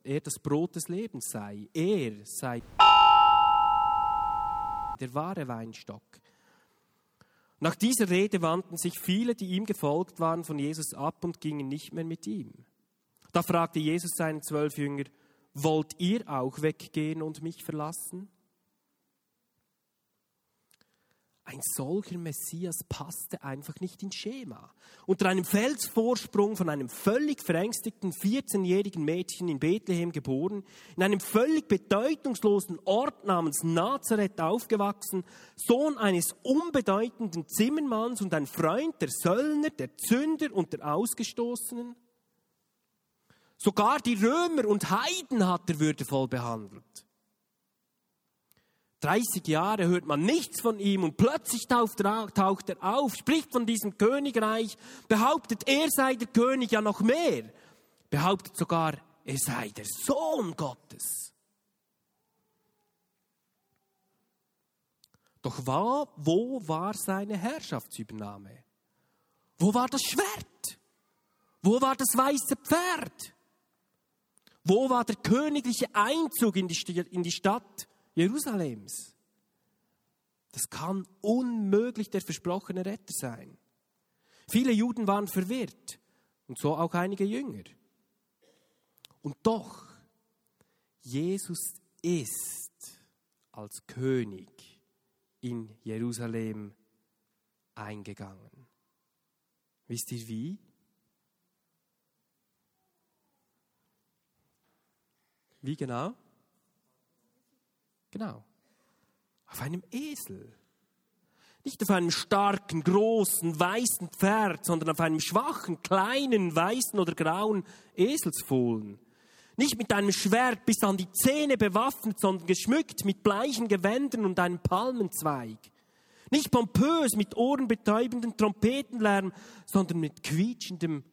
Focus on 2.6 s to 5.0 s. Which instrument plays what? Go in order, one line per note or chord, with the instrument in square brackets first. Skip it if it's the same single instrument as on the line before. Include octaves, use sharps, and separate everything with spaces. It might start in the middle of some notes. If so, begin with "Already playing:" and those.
[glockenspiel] G#5 A5 B5 E6 F7